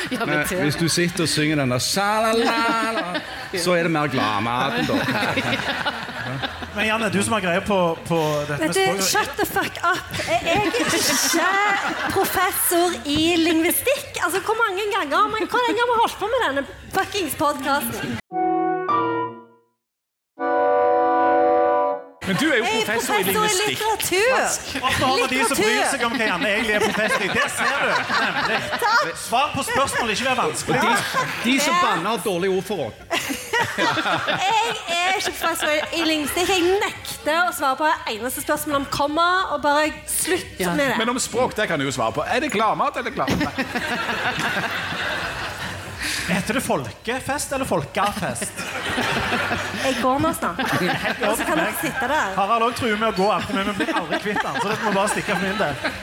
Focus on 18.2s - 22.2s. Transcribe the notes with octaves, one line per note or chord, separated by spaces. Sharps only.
E3 F#4 F#5
D#2 A#2 E4 A#4 B5 D6
C#4 E4 B4 D5 F#5